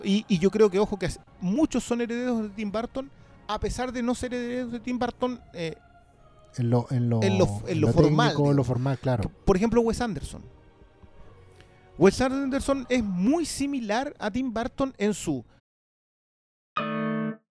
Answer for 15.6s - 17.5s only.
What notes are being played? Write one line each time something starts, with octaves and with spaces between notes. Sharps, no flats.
D#3 A3 D5 D#6